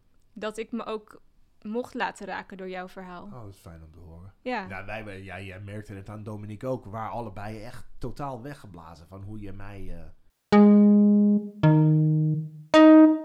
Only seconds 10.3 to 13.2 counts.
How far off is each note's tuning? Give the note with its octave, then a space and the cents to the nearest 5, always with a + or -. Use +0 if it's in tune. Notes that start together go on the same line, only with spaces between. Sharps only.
G#3 -10
D#3 -10
D#4 +10